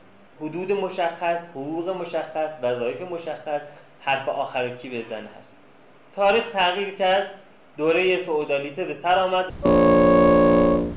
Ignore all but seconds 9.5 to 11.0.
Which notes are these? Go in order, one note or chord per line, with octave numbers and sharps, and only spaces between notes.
A#1 C#5